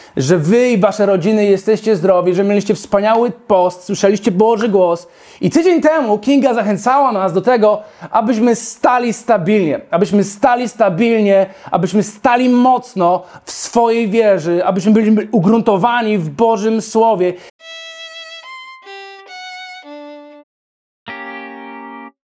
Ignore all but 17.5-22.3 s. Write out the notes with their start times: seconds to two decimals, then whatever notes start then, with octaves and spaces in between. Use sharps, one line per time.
17.62 E5
18.45 C6
18.84 G4
19.28 F#5
19.85 D4
21.08 A#3 C#4 G4